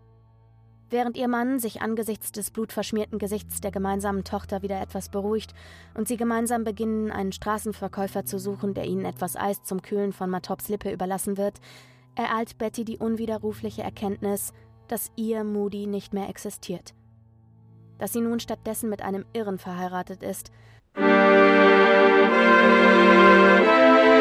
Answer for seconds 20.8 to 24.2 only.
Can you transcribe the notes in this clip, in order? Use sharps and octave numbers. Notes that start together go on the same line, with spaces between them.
G3 A#3 D4 G4
G3 A#3 F4 C5
C4 E4 A4 E5